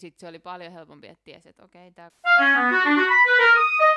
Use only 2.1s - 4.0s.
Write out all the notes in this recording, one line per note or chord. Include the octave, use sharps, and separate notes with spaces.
F5
C#4
B3
F#4
D4
F#4
B5
B4
A#4
D#6
D#5